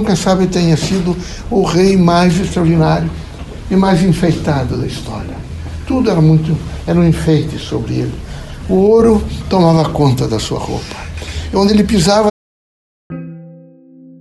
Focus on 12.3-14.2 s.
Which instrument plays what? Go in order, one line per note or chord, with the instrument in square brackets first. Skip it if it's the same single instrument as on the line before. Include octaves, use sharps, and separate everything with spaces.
[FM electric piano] E3 C4